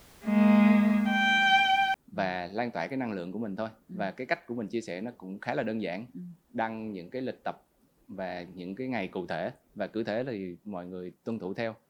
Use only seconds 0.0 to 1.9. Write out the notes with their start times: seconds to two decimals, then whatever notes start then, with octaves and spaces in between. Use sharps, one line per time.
0.24 G#3 A#3
1.10 G5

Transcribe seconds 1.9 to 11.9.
và lan tỏa cái năng lượng của mình thôi Ừ. và cái cách của mình chia sẻ nó cũng khá là đơn giản Ừ. đăng những cái lịch tập và những cái ngày cụ thể và cứ thế thì mọi người tuân thủ theo